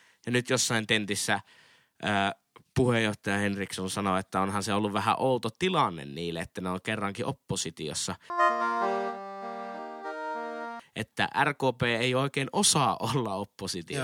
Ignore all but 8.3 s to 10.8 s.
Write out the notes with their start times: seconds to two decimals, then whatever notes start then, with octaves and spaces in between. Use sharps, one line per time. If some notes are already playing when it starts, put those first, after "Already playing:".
Already playing: F4
8.39 D#5
8.49 A#3
8.60 A#4
8.81 G3 G4
9.12 G3
9.42 A#3
9.73 D#4
10.04 D#4 A#4
10.35 A#3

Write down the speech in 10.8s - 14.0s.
Että RKP ei oikein osaa olla oppositio.